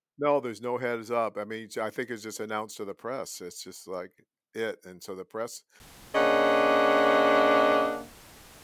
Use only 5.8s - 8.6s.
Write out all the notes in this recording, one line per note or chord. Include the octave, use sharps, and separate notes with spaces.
C#3 A#3 D4 D#5 F#5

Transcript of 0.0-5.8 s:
No, there's no heads up. I mean, I think it's just announced to the press. It's just like it, and so the press